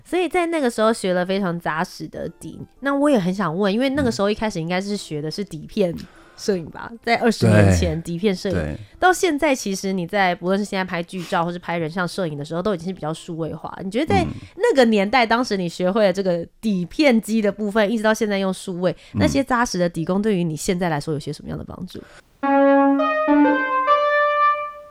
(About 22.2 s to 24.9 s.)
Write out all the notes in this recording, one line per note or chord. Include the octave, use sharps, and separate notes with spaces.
C#4
D#5
D4
C5
D5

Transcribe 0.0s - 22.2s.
所以在那个时候学了非常扎实的底，那我也很想问，因为那个时候一开始应该是学的是底片。摄影吧，在二十年前，底片摄影到现在，其实你在不论是现在拍剧照或是拍人像摄影的时候，都已经是比较数位化。你觉得在那个年代，当时你学会了这个底片机的部分，一直到现在用数位，那些扎实的底功，对于你现在来说有些什么样的帮助？